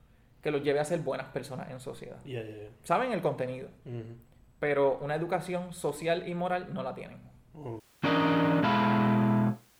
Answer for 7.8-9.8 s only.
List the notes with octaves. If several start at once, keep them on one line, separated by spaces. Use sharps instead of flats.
E3 C#4 D4 A#4 D5 D#5
B2 G#3 E4 A4 F5 B5